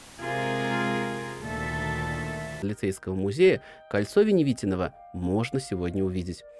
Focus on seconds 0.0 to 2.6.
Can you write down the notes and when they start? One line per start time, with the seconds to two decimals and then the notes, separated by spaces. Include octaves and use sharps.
0.21 C3 G#3 F4 G#4 A#4
1.40 D2 A#2 D#3 A4 E5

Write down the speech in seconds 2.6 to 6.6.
лицейского музея, кольцо Веневитинова можно сегодня увидеть.